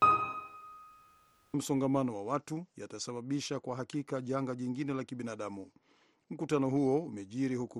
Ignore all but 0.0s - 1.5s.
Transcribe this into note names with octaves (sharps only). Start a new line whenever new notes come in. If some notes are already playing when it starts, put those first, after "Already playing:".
D#6